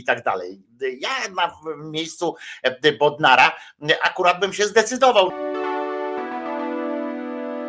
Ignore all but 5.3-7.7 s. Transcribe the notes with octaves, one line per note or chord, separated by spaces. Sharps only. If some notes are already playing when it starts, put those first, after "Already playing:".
Already playing: D4 F#4
A4
D4 F#4
B3 E4
B3
D4
D4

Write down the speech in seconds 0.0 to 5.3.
i tak dalej. Ja na miejscu Bodnara akurat bym się zdecydował